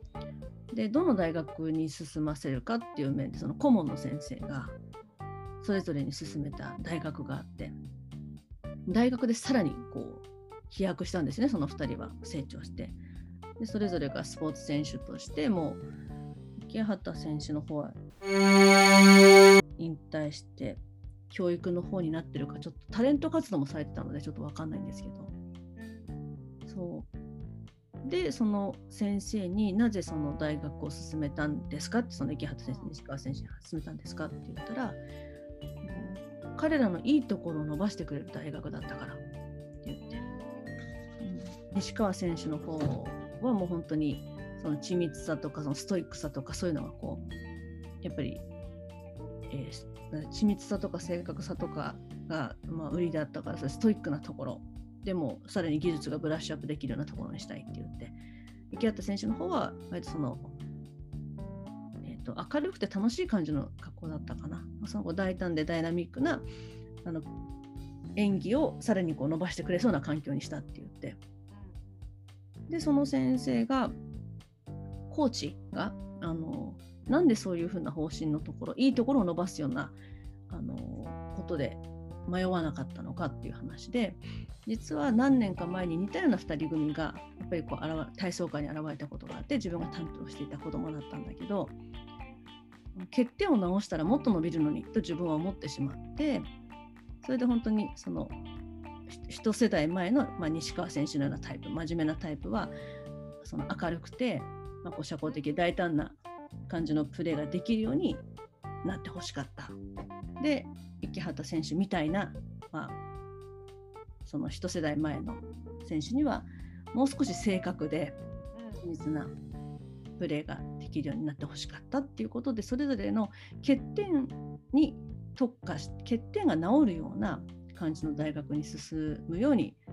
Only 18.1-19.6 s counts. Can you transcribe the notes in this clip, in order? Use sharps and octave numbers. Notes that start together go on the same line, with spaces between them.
G3 C#7